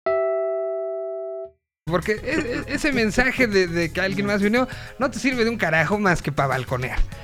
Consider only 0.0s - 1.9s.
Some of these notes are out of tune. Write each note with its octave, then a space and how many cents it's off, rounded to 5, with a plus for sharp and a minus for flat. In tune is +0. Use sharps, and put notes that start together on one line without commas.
G4 -30 E5 +0